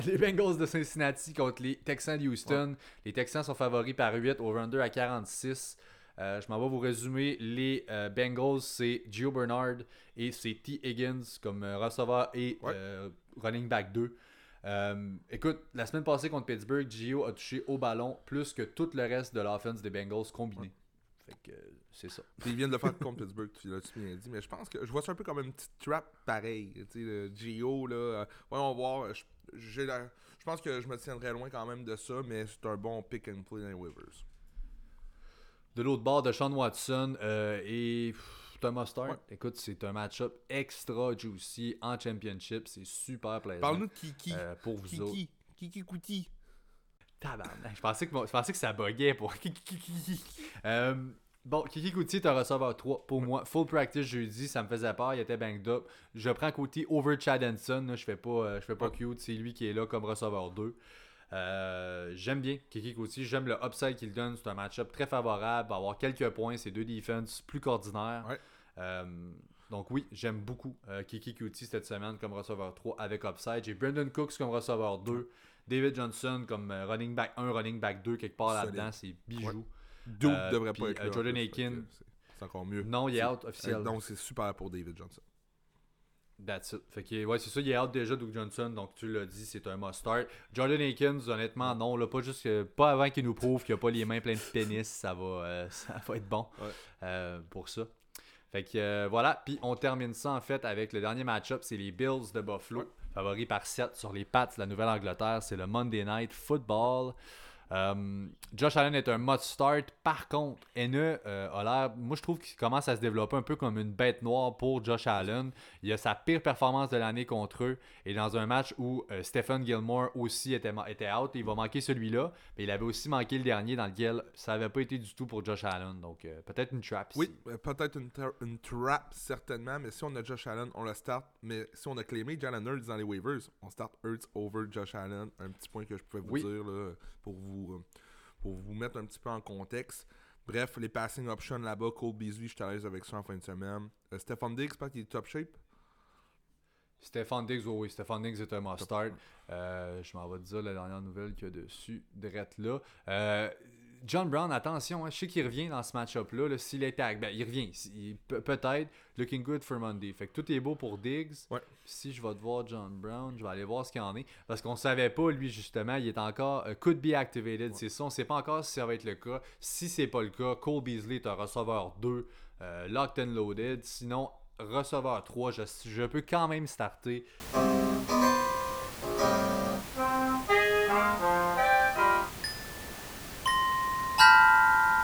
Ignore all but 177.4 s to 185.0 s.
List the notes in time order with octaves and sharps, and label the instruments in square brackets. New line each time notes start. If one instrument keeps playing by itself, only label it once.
[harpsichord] C2 G#2 C3
G#3 B3 D4
B4 C5 D5 F#5 A5
A#1
C2 A2 G3 A#3 D#4
[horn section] C4
G#4 D#5
G#3 A#3
F3
C5 D5 E5 G5
G3 F4 G4 A#4 D#5 B5
[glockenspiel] A6
C6 A#6
A5 B5 F6 G6 A#6 B6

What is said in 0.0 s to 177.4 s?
Les Bengals de Cincinnati contre les Texans de Houston. Les Texans sont favoris par 8 au run 2 à 46. Euh, je m'en vais vous résumer. Les euh, Bengals, c'est Gio Bernard et c'est T. Higgins comme receveur et running back 2. écoute, la semaine passée contre Pittsburgh, Gio a touché au ballon plus que tout le reste de l'offense des Bengals combiné. Fait que c'est ça. Puis ils viennent de le faire contre Pittsburgh, tu l'as bien dit, mais je pense que je vois ça un peu comme une petite trap pareil. Tu sais, le Gio, là. Euh, voyons voir. Je, j'ai la, je pense que je me tiendrai loin quand même de ça, mais c'est un bon pick and play dans les waivers. De l'autre bord, de Sean Watson euh, et Thomas Stark. Écoute, c'est un match-up extra juicy en championship. C'est super plaisant. Parle-nous de Kiki. Euh, pour vous Kiki. autres. Kiki Kouti. Tabarnak. Je pensais que, je pensais que ça buguait pour euh, Bon, Kiki est un receveur 3 pour moi. Full practice jeudi, ça me faisait peur, il était banged up. Je prends Kuti over Chad Hanson, je fais pas, euh, je fais pas cute, c'est lui qui est là comme receveur 2. Euh, j'aime bien Kiki j'aime le upside qu'il donne, c'est un match-up très favorable, avoir quelques points, c'est deux defenses plus qu'ordinaire. Donc oui, j'aime beaucoup Kiki Kuti cette semaine comme receveur 3 avec upside. J'ai Brandon Cooks comme receveur 2. David Johnson comme euh, running back 1, running back 2, quelque part là-dedans, c'est bijou. Duke euh, devrait pas être euh. Jordan Aiken. C'est encore mieux. Non, il est out officiel. Donc c'est super pour David Johnson. That's it. Fait que, ouais, c'est ça, il est out déjà, Duke Johnson, donc tu l'as dit, c'est un must-start. Jordan Aikens, honnêtement, non, là, pas juste pas avant qu'il nous prouve qu'il a pas les mains pleines de pénis, ça va, ça va être bon pour ça. Fait que voilà, puis on termine ça en fait avec le dernier match-up, c'est les Bills de Buffalo, favoris par 7 sur les pattes de la Nouvelle-Angleterre, c'est le Monday Night Football. Euh, Josh Allen est un must start. Par contre, NE euh, a l'air. Moi, je trouve qu'il commence à se développer un peu comme une bête noire pour Josh Allen. Il a sa pire performance de l'année contre eux. Et dans un match où euh, Stephen Gilmore aussi était, était out, il va manquer celui-là. Mais il avait aussi manqué le dernier dans lequel ça n'avait pas été du tout pour Josh Allen. Donc, peut-être une trap. Oui, peut-être une, une, trap, certainement. Mais si on a Josh Allen, on le start. Mais si on a claimé Jalen Hurts dans les waivers, on start Hurts over Josh Allen. Un petit point que je pouvais vous dire là, pour vous euh, pour, vous mettre un petit peu en contexte. Bref, les passing options là-bas, Cole Beasley, je suis à l'aise avec ça en fin de semaine. Euh, Stefan Diggs, pas qu'il est top shape. Stéphane Diggs, oui, Stéphane Diggs est un must-start. Euh, je m'en vais te dire la dernière nouvelle qu'il y a dessus, drette là. Euh, John Brown, attention, hein, je sais qu'il revient dans ce match-up-là. S'il est tag, ben, il revient. Peut-être. Looking good for Monday. Fait que tout est beau pour Diggs. Si je vais te voir John Brown, je vais aller voir ce qu'il en est. Parce qu'on savait pas, lui, justement, il est encore euh, could be activated. C'est ça. On sait pas encore si ça va être le cas. Si c'est pas le cas, Cole Beasley est un receveur 2, euh, locked and loaded. Sinon, receveur 3, je, je peux quand même starter